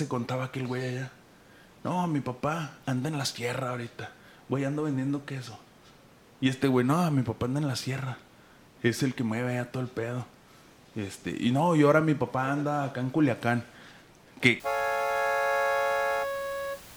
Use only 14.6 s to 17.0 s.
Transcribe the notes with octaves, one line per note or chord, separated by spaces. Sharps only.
A4 C#5 F5 G#5